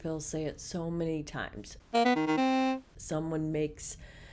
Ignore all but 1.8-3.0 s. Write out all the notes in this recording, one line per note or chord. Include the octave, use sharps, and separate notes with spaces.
A#3
B3
D#3
D#3
C4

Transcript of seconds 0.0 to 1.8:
Phil say it so many times.